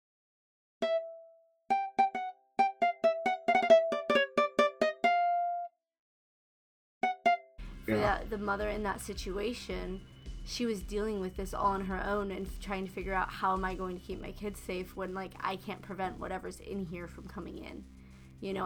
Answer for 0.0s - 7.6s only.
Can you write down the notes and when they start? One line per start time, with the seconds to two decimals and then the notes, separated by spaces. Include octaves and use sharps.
0.82 E5
1.70 G5
1.99 G5
2.15 F#5
2.59 G5
2.82 F5
3.04 E5
3.26 F#5
3.48 F5
3.55 F#5
3.62 F5
3.70 E5
3.92 D5
4.10 D5
4.15 C#5
4.37 D5
4.59 D5
4.81 D#5
5.04 F5
7.03 F#5
7.26 F5